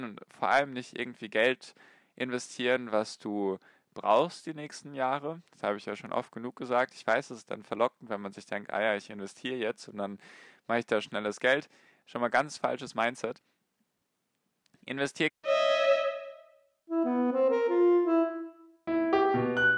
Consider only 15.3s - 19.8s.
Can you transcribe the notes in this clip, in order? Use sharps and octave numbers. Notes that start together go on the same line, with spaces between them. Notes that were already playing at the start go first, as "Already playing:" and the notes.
C#5 D#5 E5
E4
B3
C4
A#4
F4
E4
E4
G4
B2
F#6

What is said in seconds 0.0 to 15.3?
und vor allem nicht irgendwie Geld investieren, was du brauchst die nächsten Jahre. Das habe ich ja schon oft genug gesagt. Ich weiß, es ist dann verlockend, wenn man sich denkt, ah ja, ich investiere jetzt und dann mache ich da schnelles Geld. Schon mal ganz falsches Mindset. Investier